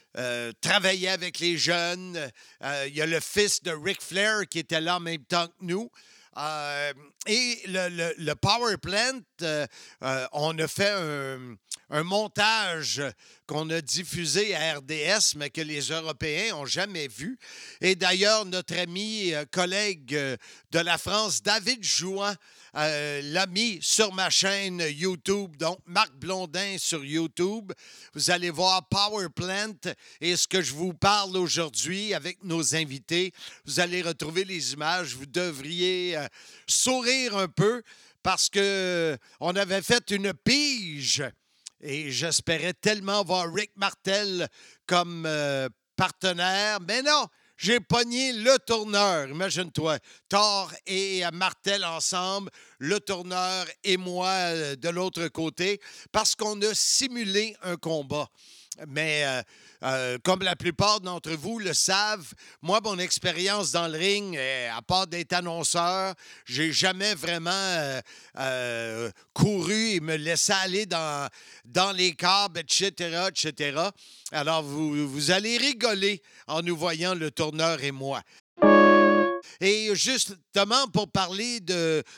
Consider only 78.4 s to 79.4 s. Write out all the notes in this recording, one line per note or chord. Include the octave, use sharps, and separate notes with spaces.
G#3 D#4 F4 C#5 D5